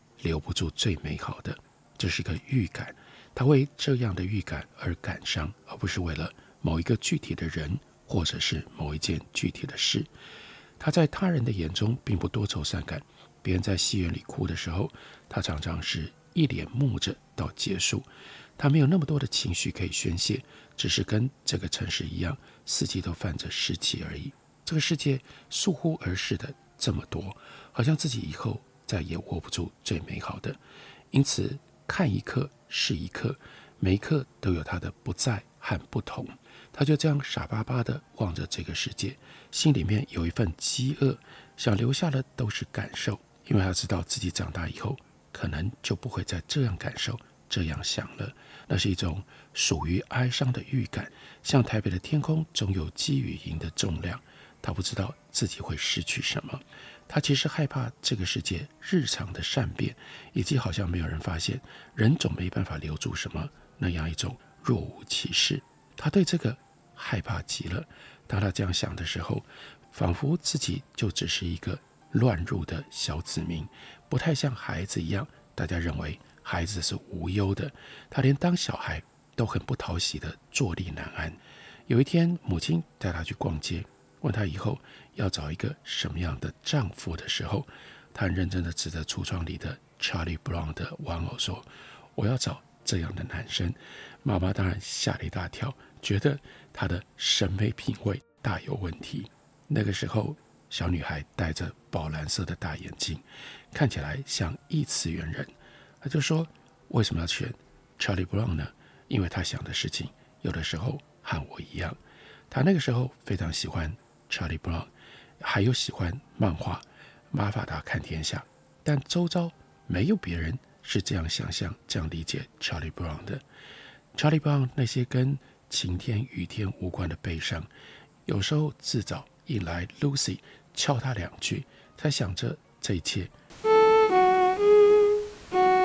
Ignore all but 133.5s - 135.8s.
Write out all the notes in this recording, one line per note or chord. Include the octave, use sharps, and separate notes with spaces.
A4
F#4
G#4
F#4